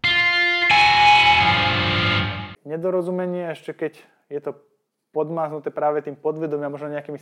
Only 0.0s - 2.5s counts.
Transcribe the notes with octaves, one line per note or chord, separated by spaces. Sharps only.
F4
E4 F#4 G#5
G2 F3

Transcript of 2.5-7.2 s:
nedorozumenie, ešte keď je to podmáznuté práve tým podvedomia, možno nejakými